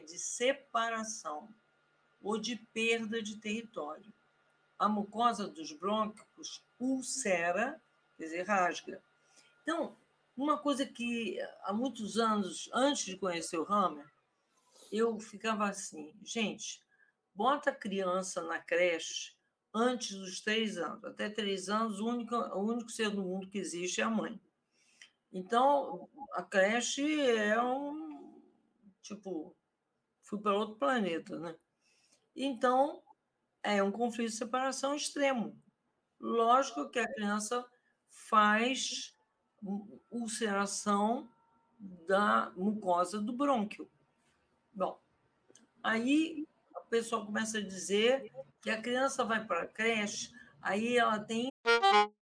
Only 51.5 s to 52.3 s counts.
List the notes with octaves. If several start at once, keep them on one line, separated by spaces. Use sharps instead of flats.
A#3 A#4
G4
G#3 G#4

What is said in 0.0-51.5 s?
de separação ou de perda de território. A mucosa dos brônquios ulcera, quer dizer, rasga. Então, uma coisa que há muitos anos, antes de conhecer o Hammer, eu ficava assim, gente, bota a criança na creche antes dos três anos. Até três anos, o único, o único ser do mundo que existe é a mãe. Então, a creche é um. Tipo, fui para outro planeta, né? Então, é um conflito de separação extremo. Lógico que a criança faz ulceração da mucosa do brônquio. Bom, aí pessoal começa a dizer que a criança vai para a creche, aí ela tem